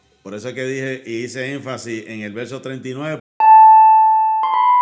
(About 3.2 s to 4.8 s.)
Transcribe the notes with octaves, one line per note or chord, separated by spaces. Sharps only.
A5
C6
B5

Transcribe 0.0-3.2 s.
por eso es que dije y hice énfasis en el verso 39,